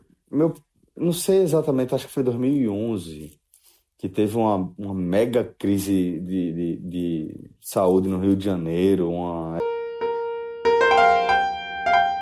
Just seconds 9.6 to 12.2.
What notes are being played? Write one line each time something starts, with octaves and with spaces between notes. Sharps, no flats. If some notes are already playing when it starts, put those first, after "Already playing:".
Already playing: A#4
A#4
A#4
C5
G5
F5
G5
F5
G5